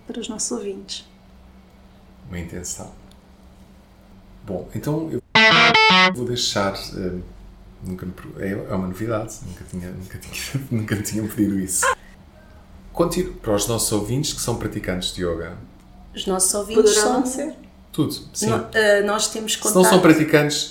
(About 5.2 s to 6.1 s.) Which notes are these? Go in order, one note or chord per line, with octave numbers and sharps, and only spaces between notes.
A3
E3 A#3
A4
F#3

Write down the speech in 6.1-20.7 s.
vou deixar uh, Nunca é, é uma novidade, nunca tinha, nunca tinha, nunca tinham pedido isso. Contigo, para os nossos ouvintes que são praticantes de yoga. Os nossos ouvintes Poderão são... ser? Tudo, sim. No, uh, nós temos contato... Se não são praticantes,